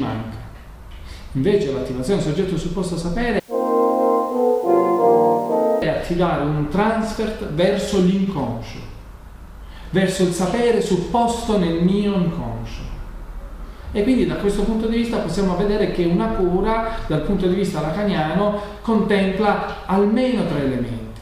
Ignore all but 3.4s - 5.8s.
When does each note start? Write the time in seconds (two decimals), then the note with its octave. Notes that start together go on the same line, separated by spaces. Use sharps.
3.50 A#3 C4 D#4 F4 A#4 C5
4.29 B3 A4
4.64 C3 F#3 A#3 F4
4.97 G2 D#3 F3 A#3
5.48 A#3 C4 D#4 A4 B4